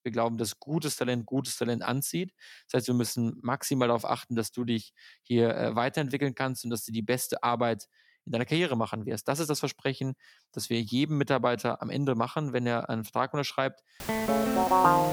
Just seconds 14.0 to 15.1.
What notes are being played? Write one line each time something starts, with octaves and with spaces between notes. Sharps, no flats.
A3
C#3 A3
C4
F#3
F#3 C4
D#3 F3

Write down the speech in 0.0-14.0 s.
Wir glauben, dass gutes Talent gutes Talent anzieht. Das heißt, wir müssen maximal darauf achten, dass du dich hier äh, weiterentwickeln kannst und dass du die beste Arbeit in deiner Karriere machen wirst. Das ist das Versprechen, das wir jedem Mitarbeiter am Ende machen, wenn er einen Vertrag unterschreibt.